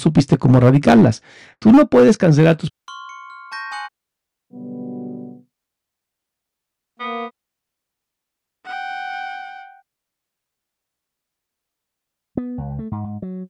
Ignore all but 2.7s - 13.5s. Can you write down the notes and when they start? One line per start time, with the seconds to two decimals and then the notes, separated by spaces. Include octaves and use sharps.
2.88 C6 C#6 F6
3.09 C#7
3.30 F6
3.52 A5 C#6 G6 A#6 D#7
3.72 G#5 C6 D#6 F#6 C#7 F#7
4.52 B2 D3 F#3 G3 B3
6.99 A#3 B3
8.65 F#5 G5
12.37 B3
12.58 C#2
12.79 A3
12.92 G#2
13.04 G#2
13.22 F#3